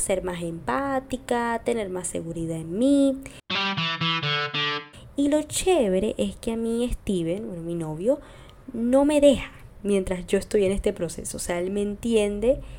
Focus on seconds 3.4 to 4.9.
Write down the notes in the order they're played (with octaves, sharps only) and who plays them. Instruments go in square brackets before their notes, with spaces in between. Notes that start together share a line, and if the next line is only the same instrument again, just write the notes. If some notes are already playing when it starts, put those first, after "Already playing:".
[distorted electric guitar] F#3
G3
E3
E3
D3
D3